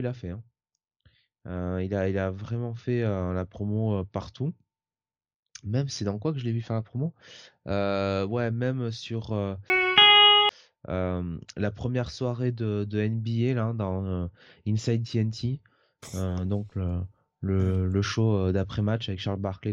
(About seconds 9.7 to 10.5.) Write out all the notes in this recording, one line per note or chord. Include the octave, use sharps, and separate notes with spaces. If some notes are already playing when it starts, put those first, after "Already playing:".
Already playing: F#4
G#4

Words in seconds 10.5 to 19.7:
la première soirée de, NBA là dans Inside TNT donc le, show d'après match avec Charles Barkley